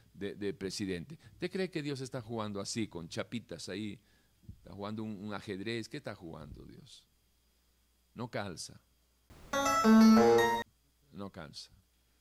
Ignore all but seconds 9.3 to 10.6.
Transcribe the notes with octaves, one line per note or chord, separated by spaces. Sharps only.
C#4
E5
A3
A4
A#2
A#5